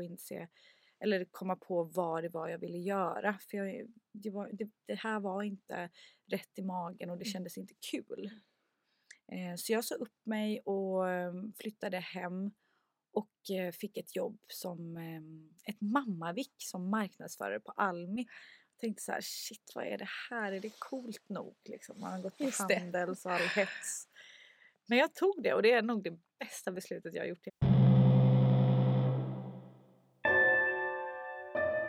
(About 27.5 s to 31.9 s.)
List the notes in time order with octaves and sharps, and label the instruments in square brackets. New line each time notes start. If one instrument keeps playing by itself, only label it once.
[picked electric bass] C3 F#3 G3
[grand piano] F#4 C5 D5 [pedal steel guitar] A5
[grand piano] D5 D#5 A6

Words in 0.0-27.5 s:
inse eller komma på vad det var jag ville göra. För jag, det, var, det, det här var inte rätt i magen och det kändes inte kul. Eh, så jag sa upp mig och ehm, flyttade hem och eh, fick ett jobb som ett mammavik som marknadsförare på Almi. Jag tänkte så här, shit vad är det här? Är det coolt nog? Liksom. Man har gått på. Handels och all hets. Men jag tog det och det är nog det bästa beslutet jag har gjort i